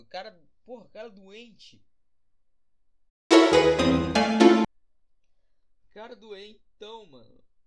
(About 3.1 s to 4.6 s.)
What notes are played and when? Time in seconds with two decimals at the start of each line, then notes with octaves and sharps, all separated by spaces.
3.31 E4 F#4 A4 A#4 C#5 E5
3.52 D#2 G#4 B4 A#6
3.78 G1 E2 C4 D#6
4.15 A3 D5 F5 G#5
4.40 A3 C#4 E4 F4 A4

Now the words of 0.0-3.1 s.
O cara, porra, cara doente.